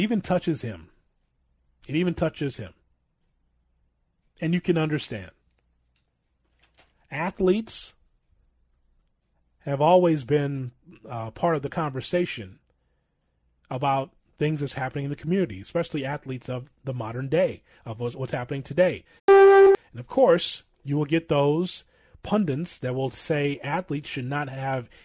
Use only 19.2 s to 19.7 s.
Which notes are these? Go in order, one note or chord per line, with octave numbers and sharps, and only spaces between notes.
G4